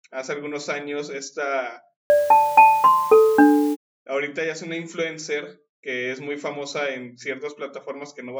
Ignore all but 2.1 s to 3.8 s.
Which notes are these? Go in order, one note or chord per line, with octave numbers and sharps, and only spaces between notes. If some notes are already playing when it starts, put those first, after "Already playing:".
Already playing: D5
A5
A5
C6
A4
D4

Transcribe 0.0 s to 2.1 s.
Hace algunos años, esta,